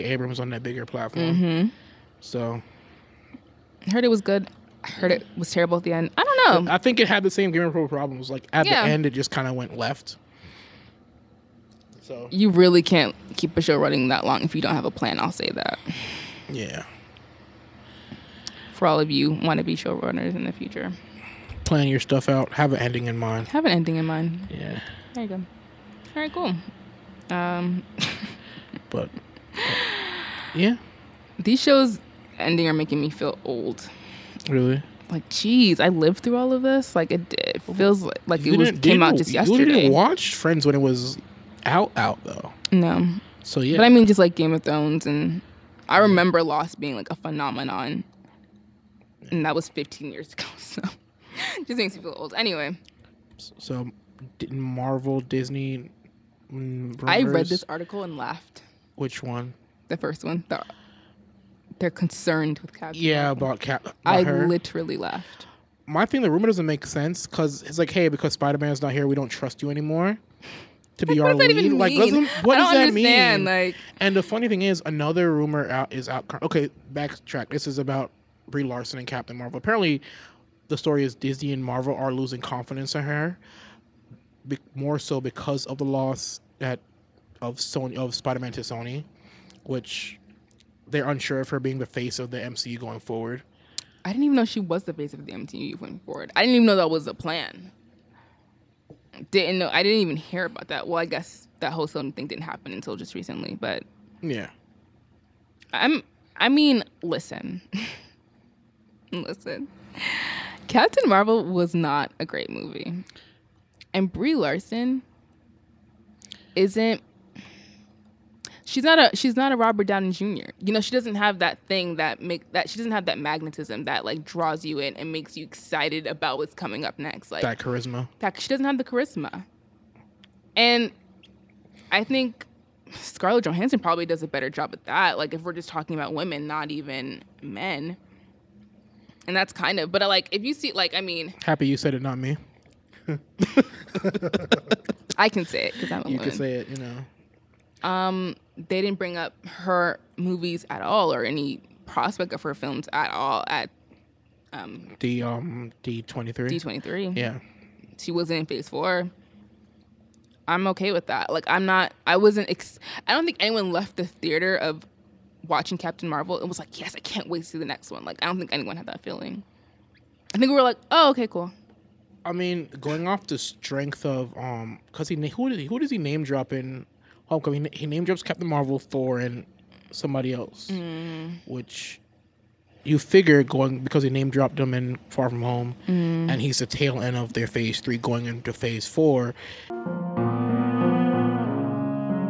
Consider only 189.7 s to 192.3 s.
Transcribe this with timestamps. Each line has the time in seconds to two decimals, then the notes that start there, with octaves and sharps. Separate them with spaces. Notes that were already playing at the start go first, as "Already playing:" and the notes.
Already playing: A#3 F4
189.86 F3
190.17 A#2 B3
190.49 A#3
190.81 F3
191.13 A#2
191.38 A#3
191.45 C#3 G#3
191.77 C#3
192.09 F#3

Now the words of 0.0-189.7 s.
Abrams on that bigger platform. Mm-hmm. So I heard it was good. I heard it was terrible at the end. I don't know. I think it had the same Game of Thrones problems. Like at Yeah. the end, it just kind of went left. So you really can't keep a show running that long if you don't have a plan. I'll say that. yeah, For all of you want to be showrunners in the future, plan your stuff out. Have an ending in mind. have an ending in mind. Yeah, There you go. All right, cool. Um, but yeah, these shows ending are making me feel old. really. Like, geez, I lived through all of this. Like, it, it feels like, like You it was came out just You yesterday. didn't watch Friends when it was out, out though. No, So yeah, but I mean, just like Game of Thrones, and I remember Lost being like a phenomenon, and that was 15 years ago. So, just makes me feel old. Anyway, So, didn't Marvel, Disney? mm, I read this article and laughed. Which one? The first one. The, they're concerned with Captain. Yeah, about Cap. About I her. literally laughed. My thing, the rumor doesn't make sense because it's like, hey, because Spider Man's not here, we don't trust you anymore to be our lead. like, doesn't what does that understand. mean? Like, and the funny thing is, another rumor out is out. Okay, backtrack. This is about Brie Larson and Captain Marvel. Apparently, the story is Disney and Marvel are losing confidence in her, be- more so because of the loss that of Sony of Spider Man to Sony, which they're unsure of her being the face of the MCU going forward. I didn't even know she was the face of the MCU going forward. I didn't even know that was a plan. Didn't know. I didn't even hear about that. Well, I guess that whole Sony thing didn't happen until just recently. But Yeah. I'm. I mean, listen, listen. Captain Marvel was not a great movie, and Brie Larson isn't. She's not a she's not a Robert Downey Jr. You know she doesn't have that thing that make that she doesn't have that magnetism that like draws you in and makes you excited about what's coming up next. Like That charisma. that she doesn't have the charisma. And I think Scarlett Johansson probably does a better job at that. Like if we're just talking about women, not even men. And that's kind of, but I like if you see, like I mean, Happy you said it, not me. I can say it because I'm a You woman. can say it. You know. um, they didn't bring up her movies at all or any prospect of her films at all at um, The um D twenty three. D23. Yeah. she wasn't in phase four i'm okay with that like i'm not i wasn't ex- i don't think anyone left the theater of watching captain marvel and was like yes i can't wait to see the next one like i don't think anyone had that feeling i think we were like oh okay cool I mean, going off the strength of um, because he who did he, who does he name drop in Homecoming? He, he name drops Captain Marvel, Thor, and somebody else, which you figure going because he name dropped them in Far From Home, and he's the tail end of their Phase Three going into Phase Four.